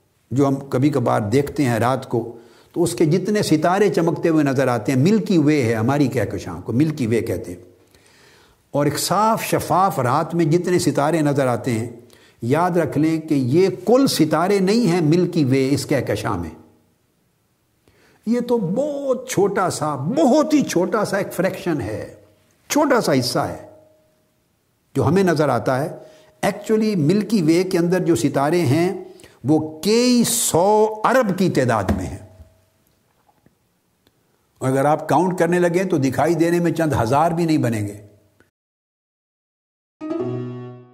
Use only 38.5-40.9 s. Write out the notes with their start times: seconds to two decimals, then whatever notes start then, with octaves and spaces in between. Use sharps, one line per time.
40.01 D#4
40.10 E4
40.19 B2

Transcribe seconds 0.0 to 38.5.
جو ہم کبھی کبھار دیکھتے ہیں رات کو، تو اس کے جتنے ستارے چمکتے ہوئے نظر آتے ہیں، ملکی وے ہے ہماری کہکشاں کو، ملکی وے کہتے ہیں۔ اور ایک صاف شفاف رات میں جتنے ستارے نظر آتے ہیں، یاد رکھ لیں کہ یہ کل ستارے نہیں ہیں، ملکی وے اس کہکشاں میں۔ یہ تو بہت چھوٹا سا، بہت ہی چھوٹا سا ایک فریکشن ہے، چھوٹا سا حصہ ہے، جو ہمیں نظر آتا ہے۔ ایکچولی ملکی وے کے اندر جو ستارے ہیں، وہ کئی سو ارب کی تعداد میں ہیں۔ اگر آپ کاؤنٹ کرنے لگیں تو دکھائی دینے میں چند ہزار بھی نہیں بنیں گے۔